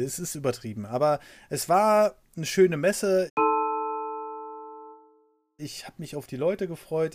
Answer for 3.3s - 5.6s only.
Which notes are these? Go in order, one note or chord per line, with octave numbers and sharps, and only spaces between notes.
D#4 A4 A5 C6 E6 D#7